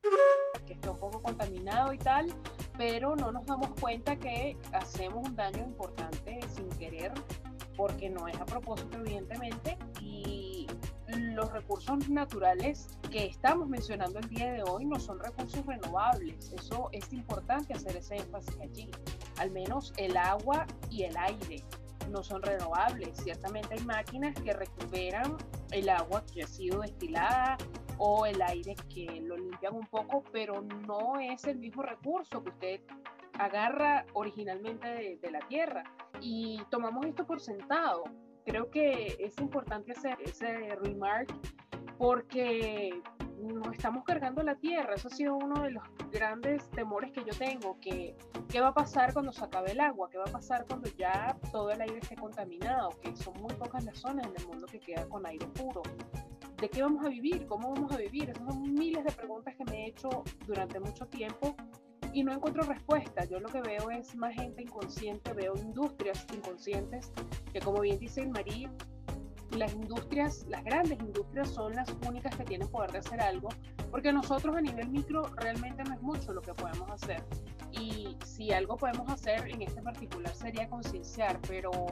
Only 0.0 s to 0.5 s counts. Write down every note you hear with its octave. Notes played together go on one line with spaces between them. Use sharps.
G#4
G4
C#5